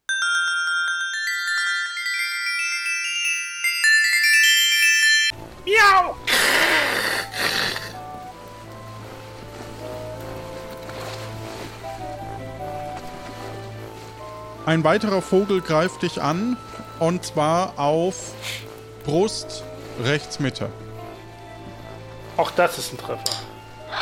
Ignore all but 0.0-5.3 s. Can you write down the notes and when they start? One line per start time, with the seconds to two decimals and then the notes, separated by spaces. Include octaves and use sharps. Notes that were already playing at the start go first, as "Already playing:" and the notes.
0.09 G6
0.22 F6
0.35 G6
0.48 F6
0.67 F6
0.88 G6
1.01 G6
1.14 A6
1.27 B6
1.47 A6
1.58 F6
1.67 G6
1.86 A6
1.97 C7
2.06 B6
2.14 D7
2.19 C7
2.32 C7
2.46 D7
2.59 E7
2.72 C7
2.86 E7
3.04 F7
3.16 F7
3.25 E7
3.64 C7
3.84 A6
4.04 B6
4.13 C7
4.24 D7
4.33 E7
4.43 G7
4.57 G7
4.72 D7
4.82 E7
5.03 A6